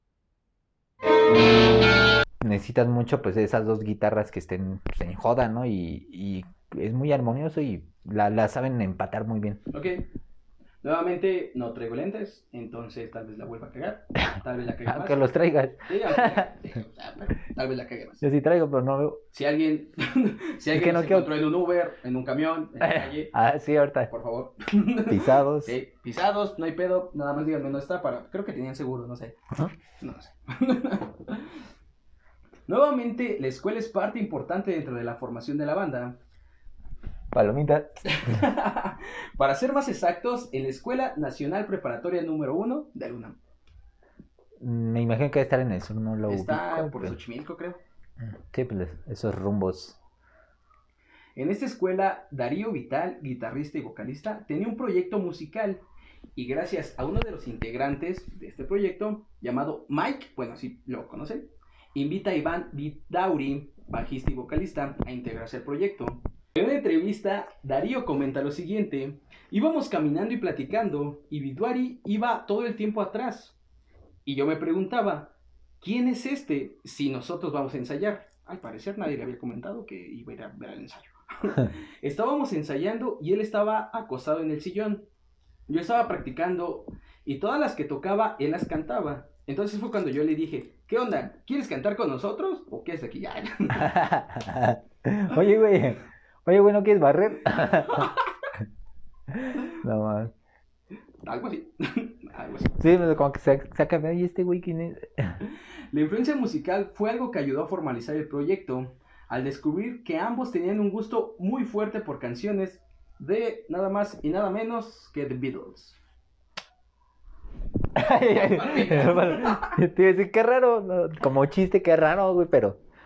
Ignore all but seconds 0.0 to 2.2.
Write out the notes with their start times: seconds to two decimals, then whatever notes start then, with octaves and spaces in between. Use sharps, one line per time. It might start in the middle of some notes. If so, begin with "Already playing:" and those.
1.04 D#4 A4 C5
1.35 C2 A#2 F#3 A3 F4
1.82 A3 D4 G#5 F6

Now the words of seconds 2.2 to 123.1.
necesitas mucho pues esas dos guitarras que estén pues, en joda, ¿no? Y, y es muy armonioso y la, la saben empatar muy bien. Ok. Nuevamente no traigo lentes, entonces tal vez la vuelva a cagar. Tal vez la cague más. Aunque los traigas. Sí, aunque- sí, o sea, pero tal vez la cague más. Yo sí traigo, pero no veo. Si alguien, si alguien que no se encontró en un Uber, en un camión, en la calle, Ah, sí, ahorita. por favor. Pisados. Sí, pisados, no hay pedo, nada más díganme dónde está para. Creo que tenían seguro, no sé. Ajá. No sé. Nuevamente, la escuela es parte importante dentro de la formación de la banda. Palomita. Para ser más exactos, en la Escuela Nacional Preparatoria número 1 de UNAM. Me imagino que debe estar en el sur, no lo Está ubico, por pero- Xochimilco, creo. Sí, pues esos rumbos. En esta escuela, Darío Vital, guitarrista y vocalista, tenía un proyecto musical y gracias a uno de los integrantes de este proyecto, llamado Mike, bueno, así lo conocen, invita a Iván Vidauri, bajista y vocalista, a integrarse al proyecto. En una entrevista, Darío comenta lo siguiente, íbamos caminando y platicando y Viduari iba todo el tiempo atrás. Y yo me preguntaba, ¿quién es este si nosotros vamos a ensayar? Al parecer nadie le había comentado que iba a ir a ver el ensayo. Estábamos ensayando y él estaba acostado en el sillón. Yo estaba practicando y todas las que tocaba, él las cantaba. Entonces fue cuando yo le dije, ¿qué onda? ¿Quieres cantar con nosotros? ¿O qué es aquí? Ya, Oye, güey. Oye, güey, ¿no quieres barrer? no más. Algo así. Algo así. Sí, pero como que saca, saca ¿y este güey quién es? La influencia musical fue algo que ayudó a formalizar el proyecto al descubrir que ambos tenían un gusto muy fuerte por canciones de nada más y nada menos que The Beatles. Te iba a decir, qué raro, ¿no? como chiste, qué raro, güey, pero